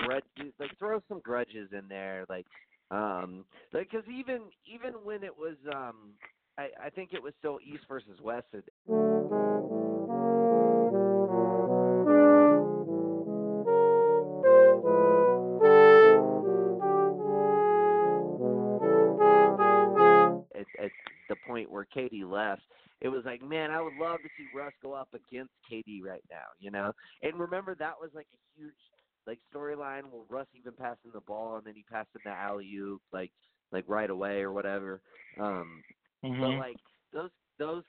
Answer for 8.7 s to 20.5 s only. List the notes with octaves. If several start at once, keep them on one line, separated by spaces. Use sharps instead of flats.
D3 F#3 A3
C3 D#3 F#3 G#3
A2 E3 G3 A3
C#3 F#3 A#3
D3 F3 G#3
A#2 G3
A#2 F#3
B2 F#3
B2 G#3 D4
D3 F3 G#3
A2 E3 G3
C#3 E3 G#3
C#3 F#3 A#4
D3 F#3
A#2 G3 C5
A2 F3 G#3 B4
B2 F#3
D3 G3 A4
C3 D#3 G#3
A#2 F#3 G4
D3 F#3 G4
D3 G3 G#4
A2 F#3
D3 F3 G#3
B2 G#3
C#3 E3 G3 A4
C3 E3 G3 G#4
A#2 G3 G#4
C#3 F3 G#3 G#4